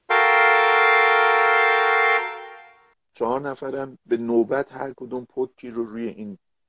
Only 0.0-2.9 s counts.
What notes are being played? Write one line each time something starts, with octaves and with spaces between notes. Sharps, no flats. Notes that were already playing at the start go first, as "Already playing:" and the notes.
F#4 A4 A#4 F5 G5 C6